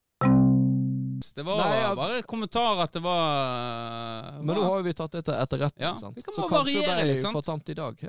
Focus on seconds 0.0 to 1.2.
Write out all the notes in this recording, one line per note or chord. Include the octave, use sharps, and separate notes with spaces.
C3 G3 C4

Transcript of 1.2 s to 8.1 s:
Det var Nei, ja. bare kommentar at det var Men nå har jo vi tatt det til etterretning, Ja, sant? så kanskje det ble litt, for tamt i dag.